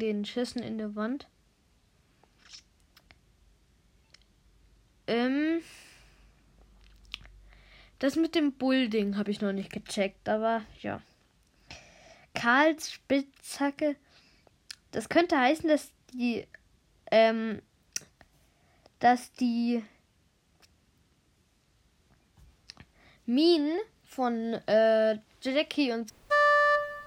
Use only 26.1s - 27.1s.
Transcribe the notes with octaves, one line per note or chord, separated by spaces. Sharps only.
D5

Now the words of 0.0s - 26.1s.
den Schüssen in der Wand. Ähm. Das mit dem Bullding habe ich noch nicht gecheckt, aber ja. Karls Spitzhacke. Das könnte heißen, dass die, ähm, dass die Minen von äh, Jackie und